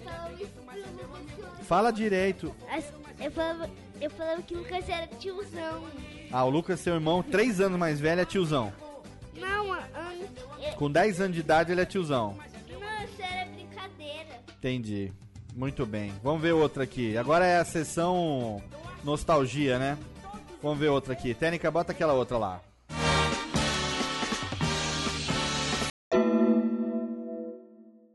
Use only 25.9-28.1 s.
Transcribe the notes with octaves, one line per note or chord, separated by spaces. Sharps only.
A3 A#3 E4 F#4 B4 E5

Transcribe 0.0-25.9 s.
falava isso pro. Fala direito. As- Eu falava, eu falava que o Lucas era tiozão. Ah, o Lucas, seu irmão, 3 anos mais velho, é tiozão. Não, an- é- Com 10 anos de idade, ele é tiozão. não, isso era brincadeira. Entendi. Muito bem. Vamos ver outra aqui. Agora é a sessão nostalgia, né? Vamos ver outra aqui. Técnica, bota aquela outra lá.